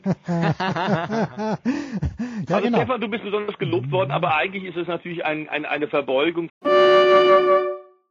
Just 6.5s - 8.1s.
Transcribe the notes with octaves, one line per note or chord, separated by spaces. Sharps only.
F#4 D5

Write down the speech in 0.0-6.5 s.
ja, also genau. Stefan, du bist besonders gelobt worden, aber eigentlich ist es natürlich ein, ein, eine Verbeugung